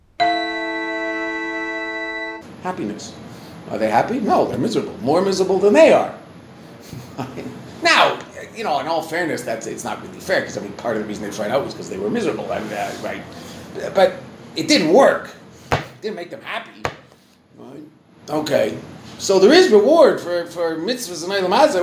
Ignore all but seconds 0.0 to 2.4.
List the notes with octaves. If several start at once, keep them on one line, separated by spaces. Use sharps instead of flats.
A3 E4 E5 F5 B6